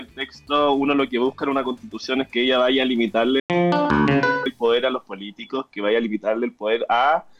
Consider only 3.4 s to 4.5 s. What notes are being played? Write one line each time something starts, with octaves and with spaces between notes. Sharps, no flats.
F3
D4
D2
C#3
B4